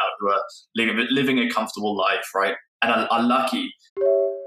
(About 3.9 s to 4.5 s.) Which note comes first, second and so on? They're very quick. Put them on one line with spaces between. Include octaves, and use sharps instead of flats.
G4 C#5 E5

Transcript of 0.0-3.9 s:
who are living, living a comfortable life, right? And are, are lucky.